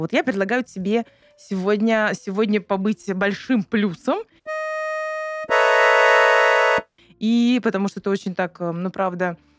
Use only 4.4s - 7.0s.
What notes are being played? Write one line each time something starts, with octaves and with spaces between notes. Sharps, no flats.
D#5
A4 B4 C#5 D#5 E5 A#5